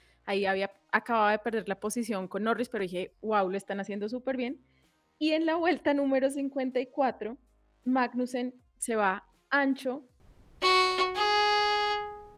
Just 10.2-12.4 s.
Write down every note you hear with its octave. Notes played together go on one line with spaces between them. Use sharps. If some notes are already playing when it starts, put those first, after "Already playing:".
F#4
G#4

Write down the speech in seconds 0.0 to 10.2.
Ahí había acababa de perder la posición con Norris, pero dije, wow, lo están haciendo súper bien. Y en la vuelta número 54, Magnussen se va ancho